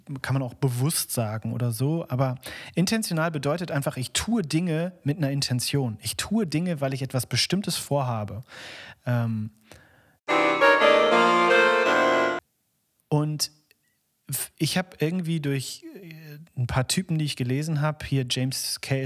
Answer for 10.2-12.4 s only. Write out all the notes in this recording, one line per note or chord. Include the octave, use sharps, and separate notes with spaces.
C3 E3 C4 D4 D#4 F#4
D4 D#4 A#4 C#5
E2 A3 A#3 D4 D5 D#5
F3 A#3
A3 A#3 C5
F2 B2 F3 A#3 D4 E4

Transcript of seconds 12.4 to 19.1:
und ich habe irgendwie durch äh, ein paar Typen, die ich gelesen habe, hier James K.